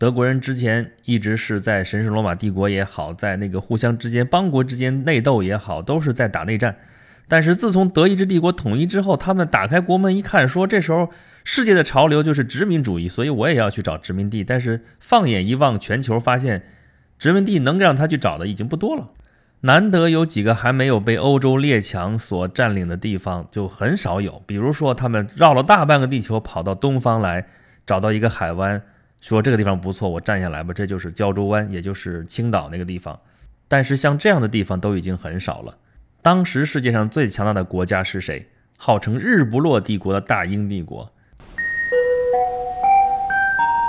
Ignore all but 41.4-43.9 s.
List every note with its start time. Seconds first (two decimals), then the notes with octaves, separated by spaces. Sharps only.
41.58 A#6
41.92 B4
42.33 F#5
42.83 G5
43.30 G6
43.59 A#5